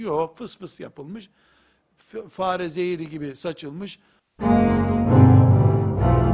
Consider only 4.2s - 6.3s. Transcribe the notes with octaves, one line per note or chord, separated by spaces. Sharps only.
F#1 E2 G#3 A#3
G1 G#2 B2 D3 C4
A1 D2 G2 E3 G3
B1 E2 E3 F3 A3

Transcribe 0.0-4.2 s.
Yok fıs fıs yapılmış. Fare zehiri gibi saçılmış.